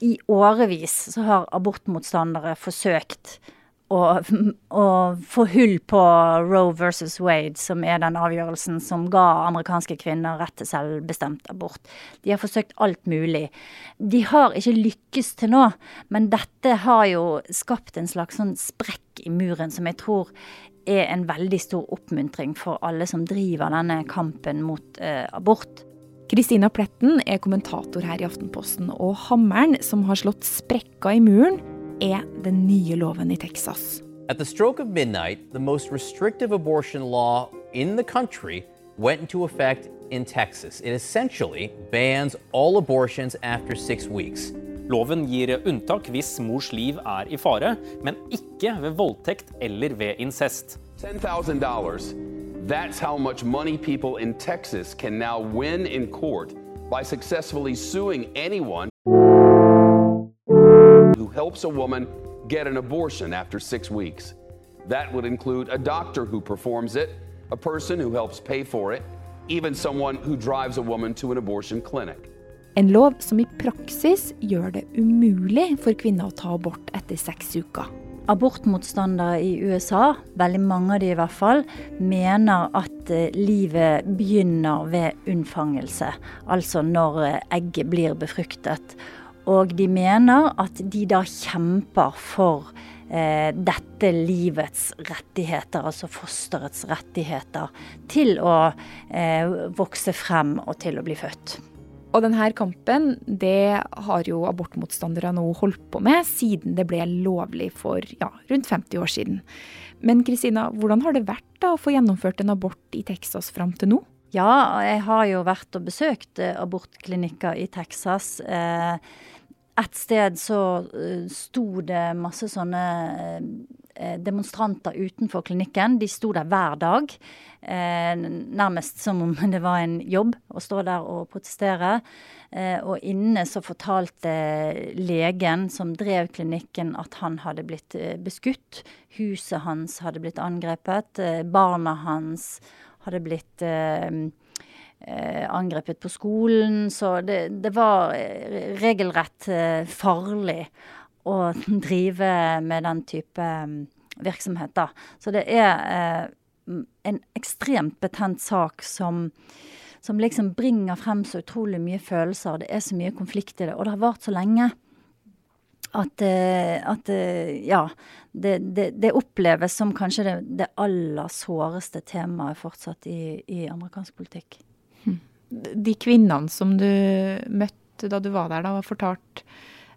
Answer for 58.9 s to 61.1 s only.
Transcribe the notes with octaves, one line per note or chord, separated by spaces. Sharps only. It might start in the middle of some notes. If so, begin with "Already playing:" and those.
A2 F3 A3 F#4
D3 F#3 A3 A4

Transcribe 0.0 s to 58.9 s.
i årevis så har abortmotstandere forsøkt å, å, få hull på Roe versus Wade, som er den avgjørelsen som ga amerikanske kvinner rett til selvbestemt abort. De har forsøkt alt mulig. De har ikke lykkes til nå, men dette har jo skapt en slags sånn sprekk i muren som jeg tror er en veldig stor oppmuntring for alle som driver denne kampen mot eh, abort. Kristina Pletten er kommentator her i Aftenposten, og hammeren som har slått sprekka i muren, er den nye loven i Texas. At the stroke of midnight, the most restrictive abortion law in the country went into effect in Texas. It essentially bans all abortions after six weeks. Loven gir unntak hvis mors liv er i fare, men ikke ved voldtekt eller ved incest. $10,000. That's how much money people in Texas can now win in court by successfully suing anyone